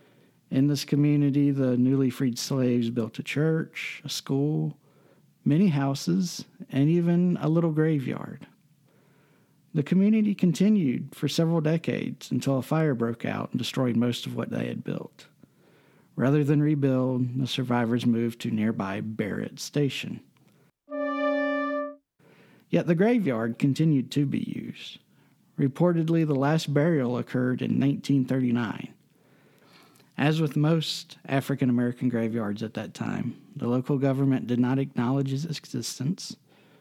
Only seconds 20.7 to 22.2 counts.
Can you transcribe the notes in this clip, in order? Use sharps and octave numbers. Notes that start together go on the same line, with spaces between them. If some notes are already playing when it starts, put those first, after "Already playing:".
C#4 D5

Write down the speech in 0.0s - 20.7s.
In this community, the newly freed slaves built a church, a school, many houses, and even a little graveyard. The community continued for several decades until a fire broke out and destroyed most of what they had built. Rather than rebuild, the survivors moved to nearby Barrett Station.